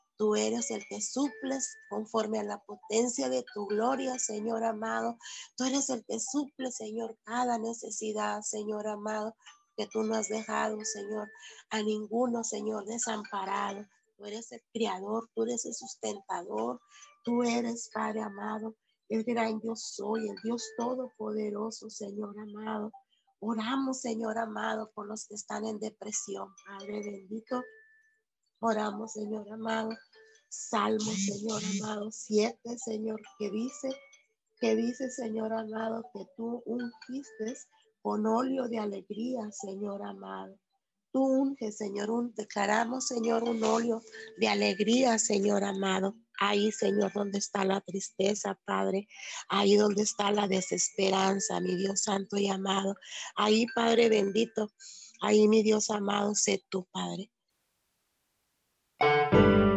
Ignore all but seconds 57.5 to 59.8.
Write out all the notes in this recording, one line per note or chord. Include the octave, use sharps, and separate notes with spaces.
A4 F#5
G1 A2 D3 G3 G#3 A4 B4